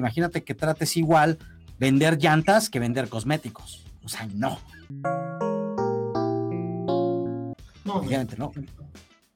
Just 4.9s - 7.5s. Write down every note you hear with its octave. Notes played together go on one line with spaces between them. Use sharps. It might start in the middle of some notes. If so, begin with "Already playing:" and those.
Already playing: C#3
E3 C#5 F5
G#3 A#4 C#5
A#2 G4 A#4
A#2 E4 G4
F3
A#2 C#4 F4
A#2